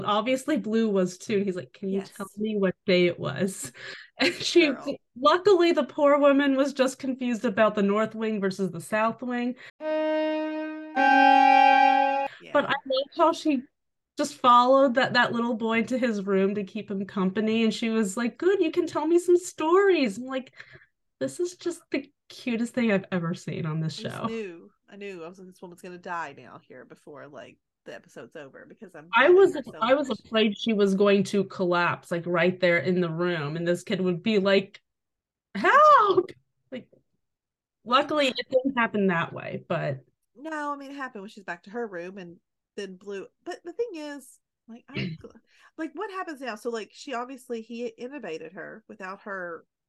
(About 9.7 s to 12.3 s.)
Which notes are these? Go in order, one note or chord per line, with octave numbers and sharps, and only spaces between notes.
D#4
C#4 G5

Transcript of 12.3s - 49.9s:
Yeah. But I love how she just followed that that little boy to his room to keep him company. And she was like, Good, you can tell me some stories. I'm like, this is just the cutest thing I've ever seen on this show I knew. I knew. I was like, this woman's gonna die now here before like the episode's over because I'm. I was so I was much. afraid she was going to collapse like right there in the room and this kid would be like help like luckily it didn't happen that way but No, I mean it happened when she's back to her room and then Blue. But the thing is, like, I like what happens now. So like she obviously he intubated her without her,